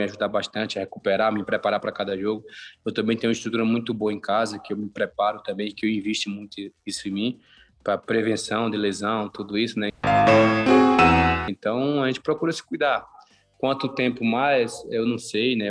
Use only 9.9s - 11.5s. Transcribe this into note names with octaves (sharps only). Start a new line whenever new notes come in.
G#1 F5
A2 C#5 E7
C4 F#4 G#4
E2 F#5 E6 D#7 E7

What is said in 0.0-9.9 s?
ajudar bastante a recuperar, me preparar para cada jogo. Eu também tenho uma estrutura muito boa em casa, que eu me preparo também, que eu invisto muito isso em mim, para prevenção de lesão, tudo isso, né?